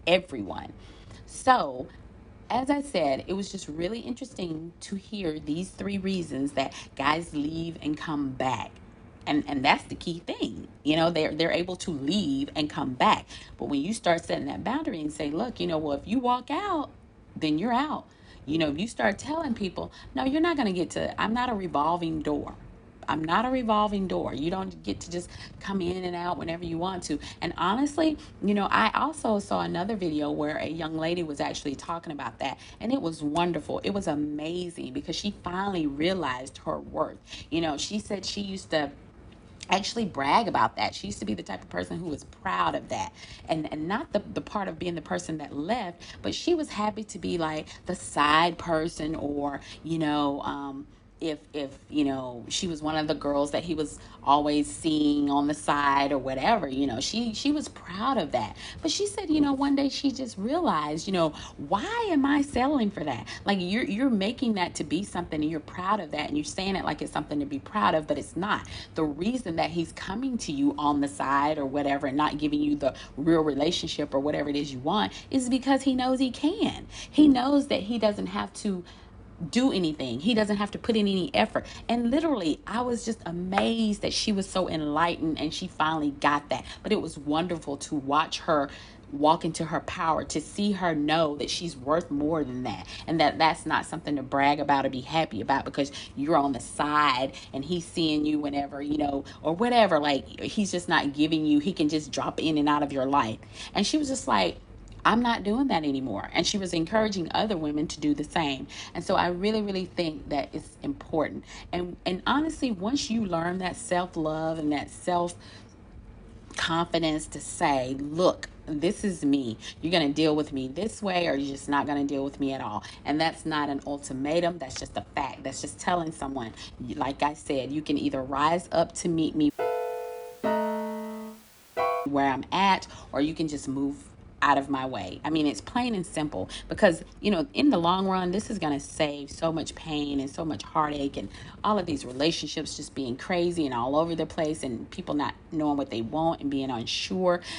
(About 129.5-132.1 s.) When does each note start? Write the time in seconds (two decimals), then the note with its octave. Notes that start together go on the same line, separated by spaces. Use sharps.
129.59 A4 B4 E5 F5
130.44 A3 D#5 E5 A#5 F#6
131.77 B4 E5 F5 G5 B5 C#6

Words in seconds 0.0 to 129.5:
Everyone. So, as I said, it was just really interesting to hear these three reasons that guys leave and come back. And and that's the key thing. You know, they're they're able to leave and come back. But when you start setting that boundary and say, look, you know, well, if you walk out, then you're out. You know, if you start telling people, no, you're not going to get to, I'm not a revolving door. I'm not a revolving door. You don't get to just come in and out whenever you want to. And honestly, you know, I also saw another video where a young lady was actually talking about that, and it was wonderful. It was amazing because she finally realized her worth. You know, she said she used to actually brag about that. She used to be the type of person who was proud of that. And and not the, the part of being the person that left, but she was happy to be like the side person or, you know, um, if if you know she was one of the girls that he was always seeing on the side or whatever you know she she was proud of that. But she said you know one day she just realized you know why am i settling for that? Like you're you're making that to be something and you're proud of that and you're saying it like it's something to be proud of but it's not. The reason that he's coming to you on the side or whatever and not giving you the real relationship or whatever it is you want is because he knows he can. He knows that he doesn't have to do anything. He doesn't have to put in any effort. And literally, I was just amazed that she was so enlightened and she finally got that. But it was wonderful to watch her walk into her power to see her know that she's worth more than that and that that's not something to brag about or be happy about because you're on the side and he's seeing you whenever you know or whatever like he's just not giving you he can just drop in and out of your life and she was just like I'm not doing that anymore. And she was encouraging other women to do the same. And so I really, really think that it's important. And and honestly, once you learn that self-love and that self confidence to say, look, this is me. You're going to deal with me this way, or you're just not going to deal with me at all. And that's not an ultimatum. That's just a fact. That's just telling someone, like I said, you can either rise up to meet me